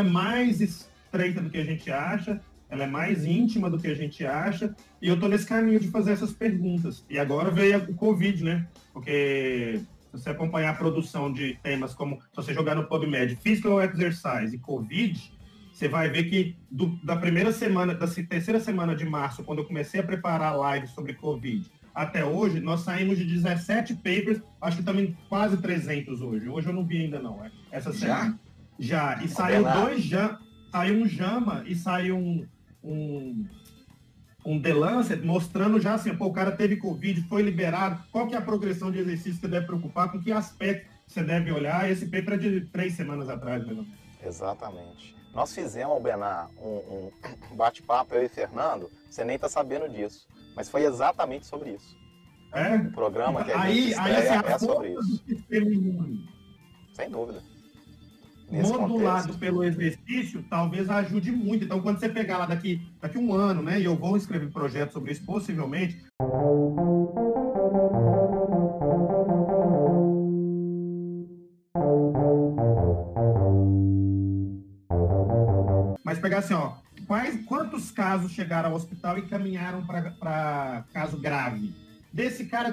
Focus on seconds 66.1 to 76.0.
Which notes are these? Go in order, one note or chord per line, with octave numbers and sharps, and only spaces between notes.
C3
C3
D3
F3
A#3
C4
G3
G3
A#2
F3
G3
G3
F3
D3
F3
G3
F3
G3
F3
D3
F3
F3
D3
C3
D3
A#2
F2
A#2
G2
F2
G2
A#2
G2
G2